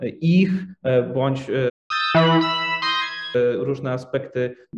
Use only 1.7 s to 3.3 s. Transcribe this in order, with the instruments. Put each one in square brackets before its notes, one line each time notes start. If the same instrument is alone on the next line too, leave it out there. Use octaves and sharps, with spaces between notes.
[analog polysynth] D#6 E6 G6 A6
E3 B5
B5 E6
C6 D#6 G6 A#6
G#6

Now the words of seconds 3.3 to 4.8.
różne aspekty